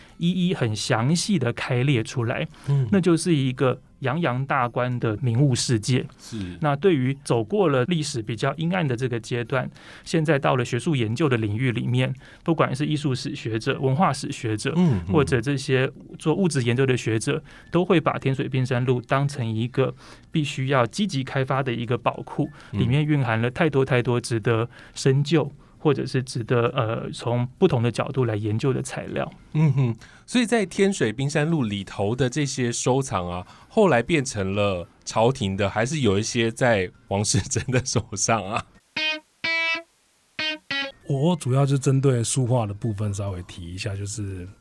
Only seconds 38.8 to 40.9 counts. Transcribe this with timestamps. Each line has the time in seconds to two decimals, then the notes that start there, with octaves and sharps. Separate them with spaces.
38.97 D#4
39.45 E4
40.40 D#4
40.71 C#4